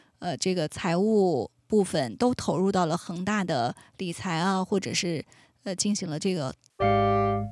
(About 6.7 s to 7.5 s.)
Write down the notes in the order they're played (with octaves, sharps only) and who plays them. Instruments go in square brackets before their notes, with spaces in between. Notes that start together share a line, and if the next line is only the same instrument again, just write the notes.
[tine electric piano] G#1 G#2 G#3 [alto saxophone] G4 [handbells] D5 F5 C#7